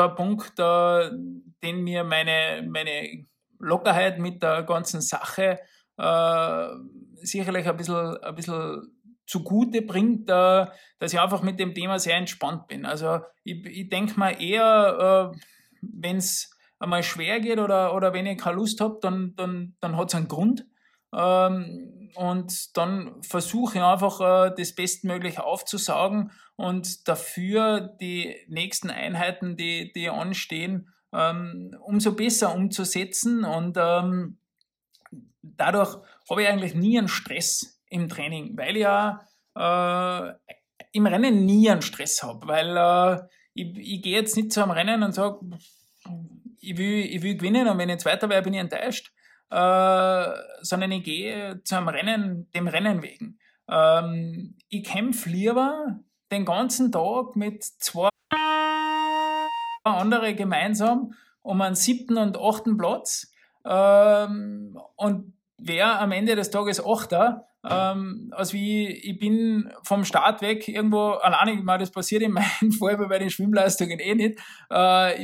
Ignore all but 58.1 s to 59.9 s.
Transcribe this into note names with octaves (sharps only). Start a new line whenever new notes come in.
D#4 D#5 A#5